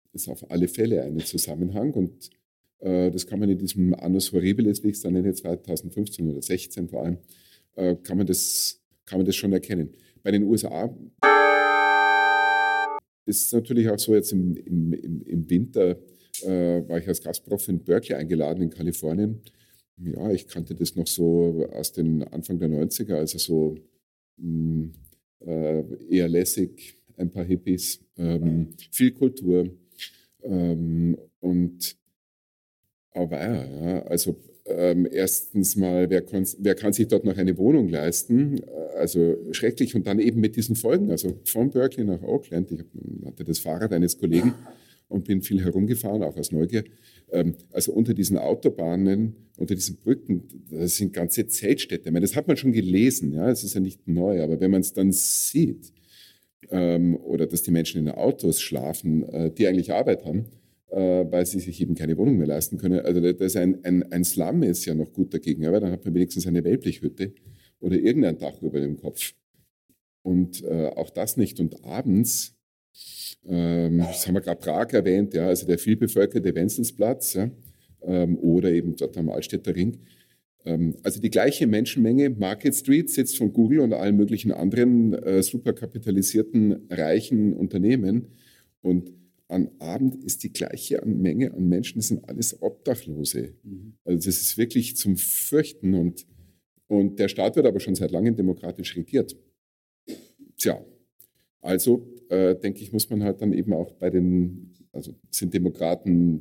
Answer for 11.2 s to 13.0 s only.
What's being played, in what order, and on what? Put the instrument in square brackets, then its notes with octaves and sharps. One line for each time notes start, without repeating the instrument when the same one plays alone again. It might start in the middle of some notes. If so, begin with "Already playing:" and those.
[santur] D4 G#4 A4 [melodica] G5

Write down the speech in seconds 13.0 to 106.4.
ist es natürlich auch so, jetzt im, im, im Winter äh, war ich als Gastprof in Berkeley eingeladen in Kalifornien. Ja, ich kannte das noch so aus den Anfang der 90er, also so mh, mm, äh, eher lässig, ein paar Hippies, ähm, viel Kultur. Ähm, und aber ja, also ähm, erstens mal, wer, wer, kann sich dort noch eine Wohnung leisten? Also schrecklich und dann eben mit diesen Folgen, also von Berkeley nach Oakland. Ich hatte das Fahrrad eines Kollegen und bin viel herumgefahren, auch aus Neugier. Ähm, also unter diesen Autobahnen, unter diesen Brücken, das sind ganze Zeltstädte. Ich meine, das hat man schon gelesen, ja, es ist ja nicht neu, aber wenn man es dann sieht, ähm, oder dass die Menschen in Autos schlafen, äh, die eigentlich Arbeit haben, äh, weil sie sich eben keine Wohnung mehr leisten können. Also das ein, ein, ein Slum ist ja noch gut dagegen, aber dann hat man wenigstens eine Wellblichhütte oder irgendein Dach über dem Kopf. Und äh, auch das nicht. Und abends, ähm, das haben wir gerade Prag erwähnt, ja, also der vielbevölkerte Wenzelsplatz ja, ähm, oder eben dort am Altstädter Ring, ähm, also die gleiche Menschenmenge, Market Street sitzt von Google und allen möglichen anderen äh, superkapitalisierten, reichen Unternehmen. Und am Abend ist die gleiche Menge an Menschen, das sind alles Obdachlose. Mhm. Also das ist wirklich zum Fürchten. Und, und der Staat wird aber schon seit langem demokratisch regiert. Tja, also äh, denke ich, muss man halt dann eben auch bei den also sind Demokraten,